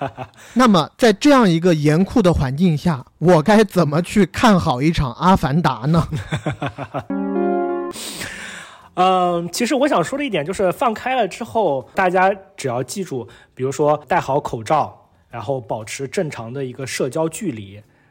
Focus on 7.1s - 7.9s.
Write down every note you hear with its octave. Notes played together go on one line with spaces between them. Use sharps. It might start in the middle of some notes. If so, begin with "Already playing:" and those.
Already playing: G3 C#4
F4
F4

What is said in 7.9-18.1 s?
嗯，其实我想说的一点就是，放开了之后，大家只要记住，比如说戴好口罩，然后保持正常的一个社交距离，